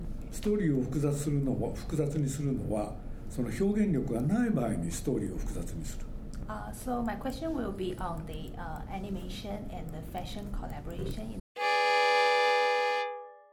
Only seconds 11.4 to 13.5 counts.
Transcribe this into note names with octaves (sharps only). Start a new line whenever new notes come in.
G#4 B4 D5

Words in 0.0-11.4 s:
ストーリーを複雑するのは複雑にするのはその表現力がない場合にストーリーを複雑にする Uh, so my question will be on the uh, animation and the fashion collaboration in